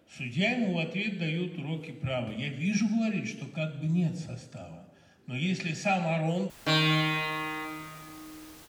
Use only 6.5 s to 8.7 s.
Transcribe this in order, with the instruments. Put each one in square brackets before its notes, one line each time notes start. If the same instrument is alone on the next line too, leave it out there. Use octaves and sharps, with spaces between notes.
[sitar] D#3